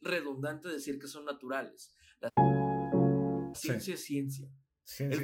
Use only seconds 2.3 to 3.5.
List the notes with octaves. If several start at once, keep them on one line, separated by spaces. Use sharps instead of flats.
C#2 C#3 F#3 A3 C#4 G#5
C#2 C#3 F#3 A3 C#4